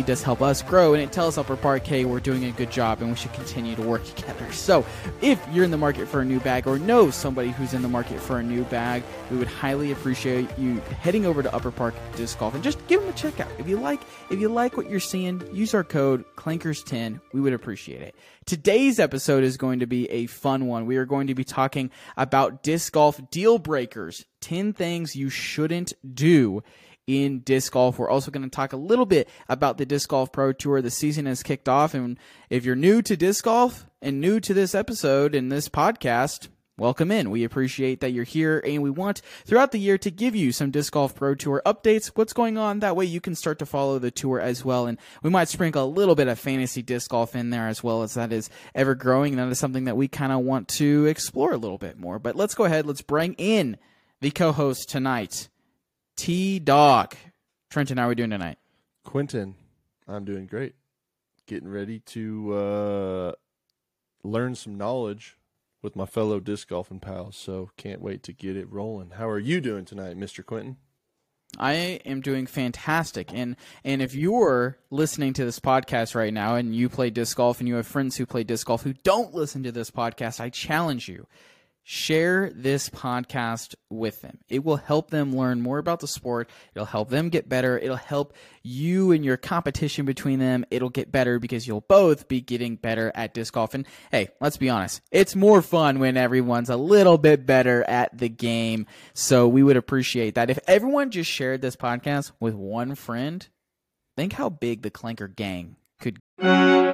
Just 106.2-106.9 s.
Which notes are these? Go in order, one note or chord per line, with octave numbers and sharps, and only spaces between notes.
F#3 C#4 F#5